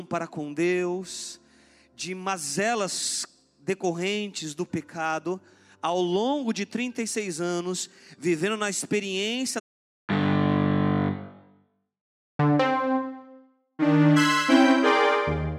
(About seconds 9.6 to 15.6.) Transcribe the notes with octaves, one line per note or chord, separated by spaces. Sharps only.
G2 D3
D3
C4
D#3 D4
C6 E6 F#6 G#6 B6
C4 C#4 E4 G5 G6
G#4 A#4 D5 G5 C6 D6
D#2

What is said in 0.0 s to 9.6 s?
para com Deus, de mazelas decorrentes do pecado, ao longo de 36 anos, vivendo na experiência